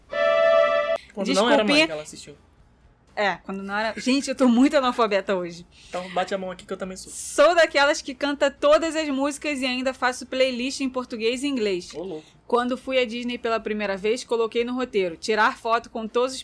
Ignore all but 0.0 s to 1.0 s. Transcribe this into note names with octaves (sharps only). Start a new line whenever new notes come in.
D5 E5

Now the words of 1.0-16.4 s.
Quando não era mãe que ela assistiu. É, quando não era. Gente, eu tô muito analfabeta hoje. Então bate a mão aqui que eu também sou. Sou daquelas que canta todas as músicas e ainda faço playlist em português e inglês. Ô, louco. Quando fui à Disney pela primeira vez, coloquei no roteiro tirar foto com todos os